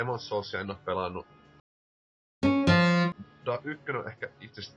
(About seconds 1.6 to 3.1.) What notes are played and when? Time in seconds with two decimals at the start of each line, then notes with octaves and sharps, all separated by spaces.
2.43 C#4
2.67 F3